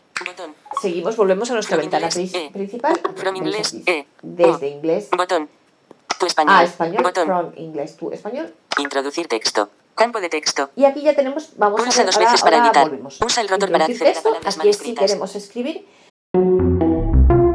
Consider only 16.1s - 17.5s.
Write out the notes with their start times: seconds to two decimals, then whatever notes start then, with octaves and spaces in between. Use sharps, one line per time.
16.34 F#3
16.59 F2
16.81 E3
16.97 D1
17.13 C2
17.30 F4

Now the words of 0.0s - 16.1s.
Botón. seguimos, volvemos a nuestra From ventana inglés, eh. principal. From inglés, eh. Desde Oh. inglés Botón. Tu español. a español. Botón. From inglés to español. Introducir texto. Campo de texto. Y aquí ya tenemos, vamos Pulsa a ver, dos ahora, veces para ahora editar. volvemos. Usa el rotor para acceder a texto, palabras Aquí sí queremos escribir.